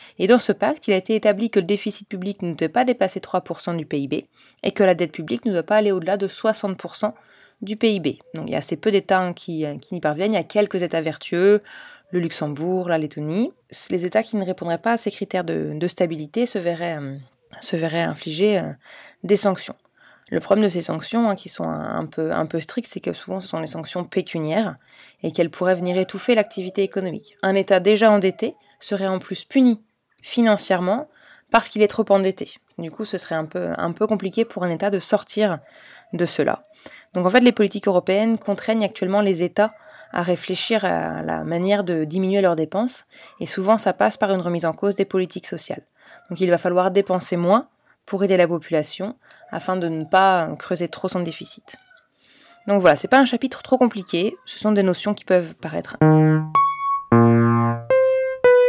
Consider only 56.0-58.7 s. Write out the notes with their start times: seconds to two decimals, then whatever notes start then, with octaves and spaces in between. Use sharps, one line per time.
56.01 D#3
56.55 C#6
57.12 A#2
57.90 C5
58.44 B4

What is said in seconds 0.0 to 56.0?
Et dans ce pacte, il a été établi que le déficit public ne doit pas dépasser 3% du PIB et que la dette publique ne doit pas aller au-delà de 60% du PIB. Donc il y a assez peu d'États hein, qui, euh, qui n'y parviennent. Il y a quelques États vertueux, le Luxembourg, la Lettonie. Les États qui ne répondraient pas à ces critères de, stabilité se verraient, euh, se verraient infliger des sanctions. Le problème de ces sanctions, hein, qui sont un, peu, un peu strictes, c'est que souvent ce sont les sanctions pécuniaires et qu'elles pourraient venir étouffer l'activité économique. Un État déjà endetté serait en plus puni financièrement parce qu'il est trop endetté. Du coup, ce serait un peu, un peu compliqué pour un État de sortir de cela. Donc en fait, les politiques européennes contraignent actuellement les États à réfléchir à la manière de diminuer leurs dépenses, et souvent ça passe par une remise en cause des politiques sociales. Donc il va falloir dépenser moins pour aider la population afin de ne pas creuser trop son déficit. Donc voilà, c'est pas un chapitre trop compliqué, ce sont des notions qui peuvent paraître